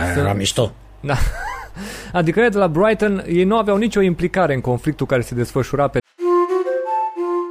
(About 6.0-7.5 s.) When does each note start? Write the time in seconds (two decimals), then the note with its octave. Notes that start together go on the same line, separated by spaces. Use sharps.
6.20 F4
6.49 F#4
6.66 C5
6.85 A5
7.16 F4